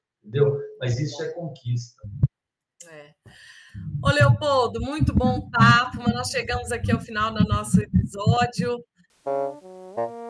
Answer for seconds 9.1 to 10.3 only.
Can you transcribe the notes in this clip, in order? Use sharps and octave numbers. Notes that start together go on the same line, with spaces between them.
C#3 D4
F#3
A#2 A#3